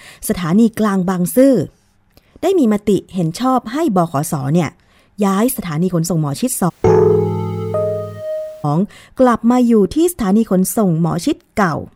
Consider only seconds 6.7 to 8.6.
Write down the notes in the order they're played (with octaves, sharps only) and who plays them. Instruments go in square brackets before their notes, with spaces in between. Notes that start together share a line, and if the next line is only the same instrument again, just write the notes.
[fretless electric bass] G#2 E3 [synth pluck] F#4 [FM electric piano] G#4 A4
[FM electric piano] D#5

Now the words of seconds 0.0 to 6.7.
สถานีกลางบางซื่อได้มีมติเห็นชอบให้บขสเนี่ยย้ายสถานีขนส่งหมอชิด